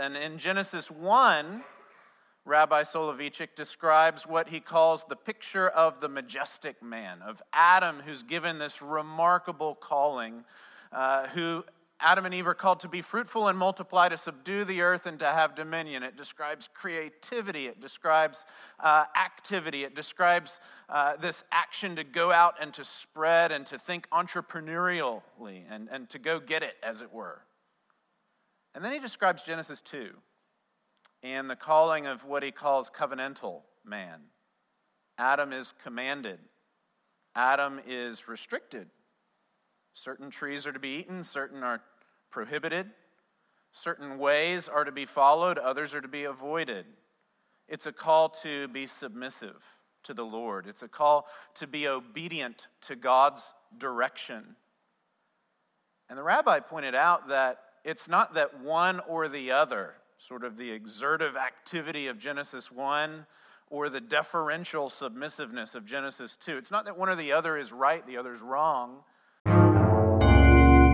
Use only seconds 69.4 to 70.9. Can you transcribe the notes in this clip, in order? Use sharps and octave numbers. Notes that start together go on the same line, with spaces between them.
G#2 D#3 F3
F#2 A2
C#2 A#2 F#5 C6 C7 D7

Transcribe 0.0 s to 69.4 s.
And in Genesis 1, Rabbi Soloveitchik describes what he calls the picture of the majestic man, of Adam, who's given this remarkable calling, uh, who Adam and Eve are called to be fruitful and multiply, to subdue the earth and to have dominion. It describes creativity, it describes uh, activity, it describes uh, this action to go out and to spread and to think entrepreneurially and, and to go get it, as it were. And then he describes Genesis 2 and the calling of what he calls covenantal man. Adam is commanded, Adam is restricted. Certain trees are to be eaten, certain are prohibited. Certain ways are to be followed, others are to be avoided. It's a call to be submissive to the Lord, it's a call to be obedient to God's direction. And the rabbi pointed out that it's not that one or the other, sort of the exertive activity of Genesis 1 or the deferential submissiveness of Genesis 2. It's not that one or the other is right, the other is wrong